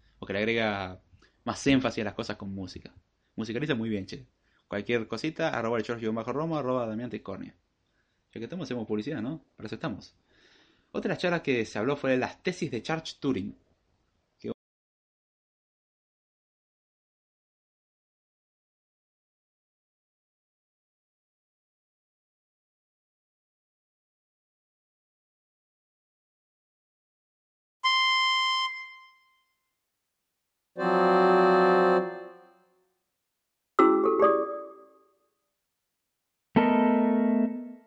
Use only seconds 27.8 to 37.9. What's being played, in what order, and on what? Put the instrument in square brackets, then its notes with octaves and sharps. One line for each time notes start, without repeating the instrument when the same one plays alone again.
[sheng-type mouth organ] C6
[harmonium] F3 F#3 C4 F#4 C5 D5
[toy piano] C#4 E4 F#4 G#4 E6
G4 A4
G4 G#4 D5 D#6
[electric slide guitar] A3 B3 A4 A#4 D#5